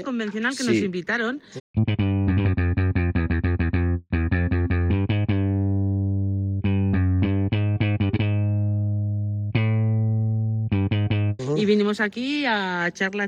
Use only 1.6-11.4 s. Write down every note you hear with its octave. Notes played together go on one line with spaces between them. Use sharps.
A2
G#2
G2
F#2
G2
F#2
F2
F#2
F2
E2
E2
F2
E2
F2
E2
F2
F2
F2
G2
G#2
G2
G2
F#2
G2
G#2
G#2
G2
G2
G#2
A2
G2
G#2
G#2